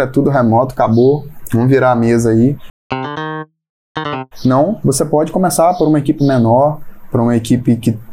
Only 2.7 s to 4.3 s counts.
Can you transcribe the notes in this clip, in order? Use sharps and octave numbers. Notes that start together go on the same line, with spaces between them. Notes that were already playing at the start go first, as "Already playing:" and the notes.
C3
D3
D#3
D#3
D3
C3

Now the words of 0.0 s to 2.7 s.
é tudo remoto, acabou, vamos virar a mesa aí.